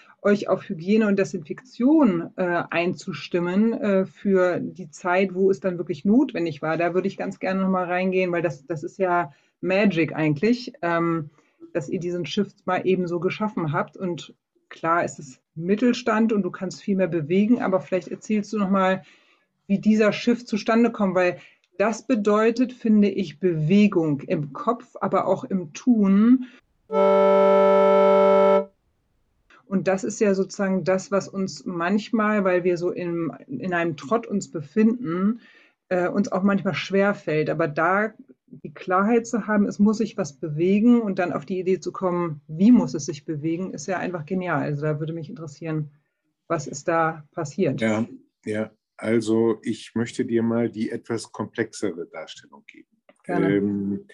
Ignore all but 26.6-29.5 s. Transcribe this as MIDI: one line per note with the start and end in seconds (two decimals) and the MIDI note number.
26.92 28.56 55
26.92 28.56 69